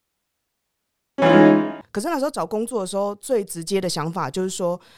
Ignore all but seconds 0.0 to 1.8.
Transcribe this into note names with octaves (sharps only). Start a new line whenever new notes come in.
E3 G#3 C#4 D#4 F4